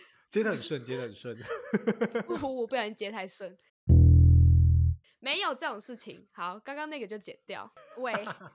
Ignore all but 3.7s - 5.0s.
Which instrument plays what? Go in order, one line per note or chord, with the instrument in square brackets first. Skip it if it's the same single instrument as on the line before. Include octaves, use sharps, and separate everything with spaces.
[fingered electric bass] E1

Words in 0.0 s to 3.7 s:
接得很顺，接得很顺。我我不小心接太顺，